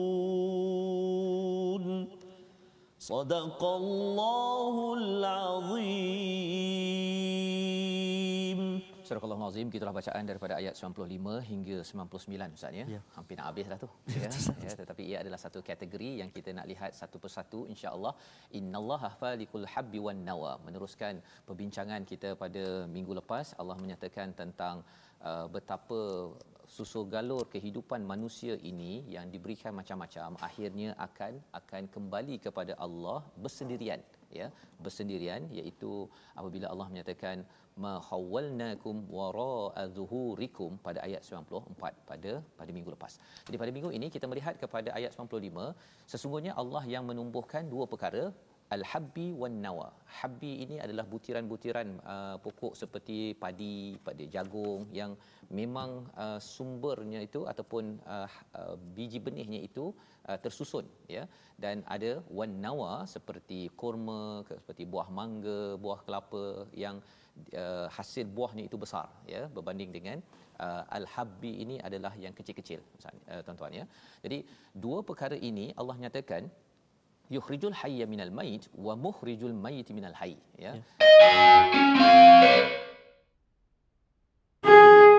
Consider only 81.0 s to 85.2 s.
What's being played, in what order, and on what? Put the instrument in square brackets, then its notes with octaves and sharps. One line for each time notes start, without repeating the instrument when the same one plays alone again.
[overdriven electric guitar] D#5
F#4 G#5
C#4
C4 F5
B4 C#5
[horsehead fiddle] G#4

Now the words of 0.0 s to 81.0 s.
صدق الله Surah Al-Azim gitulah bacaan daripada ayat 95 hingga 99 Ustaz ya. Ya. Hampir nak habis dah tu. ya. ya tetapi ia adalah satu kategori yang kita nak lihat satu persatu insya-Allah. Innallaha falikul habbi wan nawa. Meneruskan perbincangan kita pada minggu lepas Allah menyatakan tentang uh, betapa susul galur kehidupan manusia ini yang diberikan macam-macam akhirnya akan akan kembali kepada Allah bersendirian ya bersendirian iaitu apabila Allah menyatakan ma hawalnakum wara'a zuhurikum pada ayat 94 pada pada minggu lepas. Jadi pada minggu ini kita melihat kepada ayat 95 sesungguhnya Allah yang menumbuhkan dua perkara al-habbi wan nawa. Habbi ini adalah butiran-butiran uh, pokok seperti padi, padi jagung yang memang uh, sumbernya itu ataupun uh, uh, biji benihnya itu uh, tersusun ya. Dan ada wan nawa seperti kurma, seperti buah mangga, buah kelapa yang uh, hasil buahnya itu besar ya berbanding dengan uh, al-habbi ini adalah yang kecil-kecil uh, tuan-tuan ya. Jadi dua perkara ini Allah nyatakan yukhrijul hayya minal mayit wa mukhrijul mayit minal hayy ya Ya.